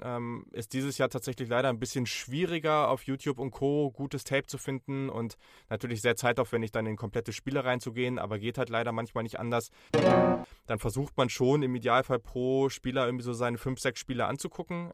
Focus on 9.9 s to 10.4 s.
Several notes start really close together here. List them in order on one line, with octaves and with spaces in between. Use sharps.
D#3 D3 F#3 B2 F2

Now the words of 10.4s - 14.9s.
Dann versucht man schon im Idealfall pro Spieler irgendwie so seine fünf, sechs Spiele anzugucken.